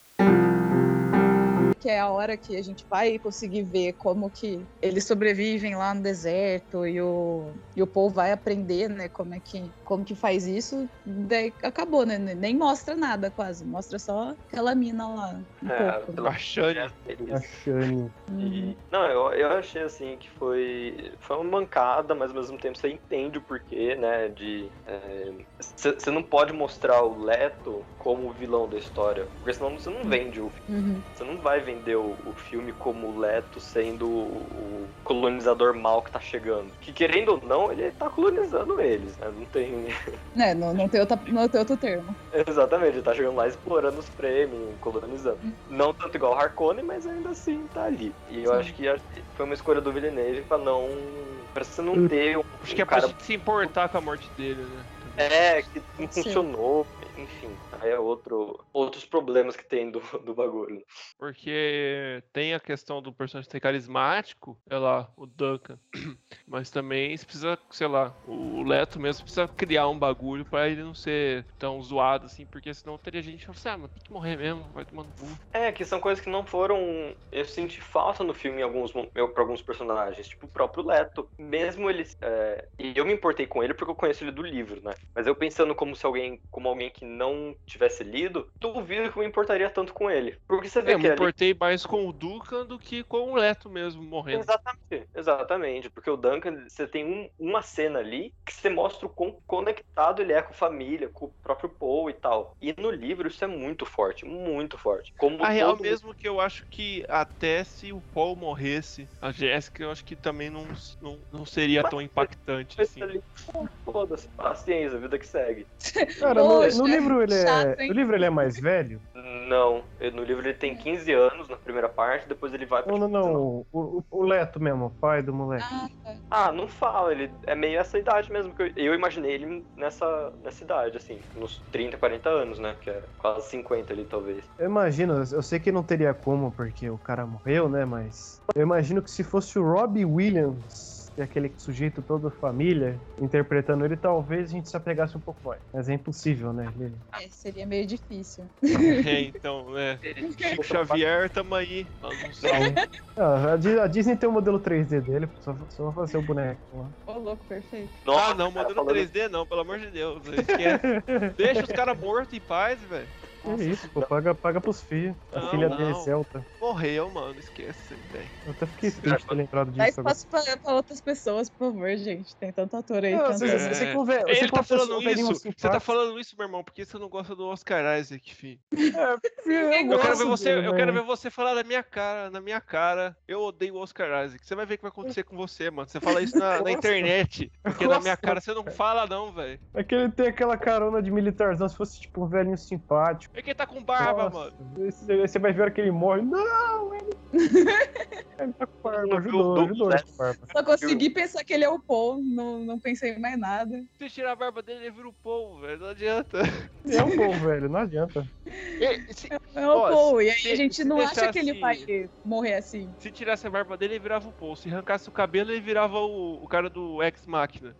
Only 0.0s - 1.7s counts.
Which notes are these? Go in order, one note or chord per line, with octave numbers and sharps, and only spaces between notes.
G3
C2 F3
C3 F3
C2 G3
C3 F3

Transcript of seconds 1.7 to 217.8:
Que é a hora que a gente vai conseguir ver como que eles sobrevivem lá no deserto e o, e o Paul vai aprender, né? Como é que, como que faz isso. Daí acabou, né? Nem mostra nada quase. Mostra só aquela mina lá. Um É, pouco. A eles- A Shane. Uhum. E- não, eu, eu achei assim que foi, foi uma mancada, mas ao mesmo tempo você entende o porquê, né? De. Você não pode mostrar o Leto como o vilão da história, porque senão você não vende o filme. Uhum. Você não vai vender o, o filme como o Leto sendo o, colonizador mal que tá chegando. Que querendo ou não, ele tá colonizando eles, né? Não tem. É, não, não, tem outra, não tem outro termo. Exatamente, ele tá chegando lá explorando os prêmios, colonizando. Não tanto igual o Harkonnen, mas ainda assim tá ali. E eu Sim. acho que foi uma escolha do Villeneuve pra não. pra você não Hum. ter um, Acho que é pra cara. gente se importar com a morte dele, né? É, que não funcionou. Enfim, é outro, outros problemas que tem do, do bagulho. Porque tem a questão do personagem ser carismático, é lá, o Duncan. Mas também você precisa, sei lá, o Leto mesmo precisa criar um bagulho pra ele não ser tão zoado assim, porque senão teria gente que fala assim, ah, mas tem que morrer mesmo, vai tomando burro. É, que são coisas que não foram. Eu senti falta no filme em alguns, pra alguns personagens, tipo o próprio Leto. Mesmo ele. é, E eu me importei com ele porque eu conheço ele do livro, né? Mas eu pensando como se alguém. como alguém que não tivesse lido, duvido que eu me importaria tanto com ele. Porque você vê É, eu que me ali. importei mais com o Duncan do que com o Leto mesmo morrendo. Exatamente, exatamente. Porque o Duncan, você tem um- uma cena ali que você mostra o quão conectado ele é com a família, com o próprio Paul e tal. E no livro isso é muito forte, muito forte. Como A real todo- mesmo que eu acho que até se o Paul morresse, a Jéssica eu acho que também não, não, não seria tão impactante assim. ali, Foda-se, paciência, vida que segue. Cara, no, no livro ele chato, é. hein? No livro ele é mais velho? Não, no livro ele tem 15 anos na primeira parte, depois ele vai pra. Não, não, não. O, o- o Leto mesmo, o pai do moleque. Ah, tá. Ah, não fala, ele é meio essa idade mesmo, que eu, eu imaginei ele nessa, nessa idade, assim, nos 30, 40 anos, né? Que é quase 50 ali, talvez. Eu imagino, eu sei que não teria como, porque o cara morreu, né? Mas eu imagino que se fosse o Robbie Williams, aquele sujeito todo família, interpretando ele, talvez a gente se apegasse um pouco mais. Mas é impossível, né? Ele- É, seria meio difícil. É, então, né? Chico Xavier, tamo aí. Um. Ah, a, Di- a Disney tem o modelo 3D dele, só, só vou fazer o boneco lá. Ô, louco, perfeito. ah, não, modelo falando- 3D não, pelo amor de Deus. Deixa os caras mortos em paz, velho. É isso, pô, paga, paga pros filhos. A Não, filha não. dele é celta. Morreu, mano, esquece ideia. Eu até fiquei triste de ter lembrado Dá disso agora. espaço pra, pra outras pessoas, por favor, gente. Tem tanto ator aí. Não, tanto- você- você- você conver- você Ele tá falando isso, você tá falando isso, meu irmão, porque você não gosta do Oscar Isaac, filho. Eu, Eu quero ver você, dele, eu quero mas- ver você falar na minha cara, na minha cara, eu odeio o Oscar Isaac. Você vai ver o que vai acontecer com você, mano. Você fala isso na, na internet, porque na minha cara você não fala não, velho. É que ele tem aquela carona de militarzão, se fosse tipo um velhinho simpático. É que ele tá com barba, Nossa, mano. esse- Você vai ver que ele morre. Não, ele. ele tá com barba, ajudou, Não, ajudou né? barba. Só consegui pensar que ele é o Paul, não, não pensei em mais nada. Se tirar a barba dele, ele vira o povo, velho. Não adianta. É um bom, velho, não adianta. E se, É o Ó, Paul, e aí se- a gente se não acha que ele vai morrer assim. se tirasse a barba dele, ele virava o povo. Se arrancasse o cabelo, ele virava o, o cara do Ex-Máquina.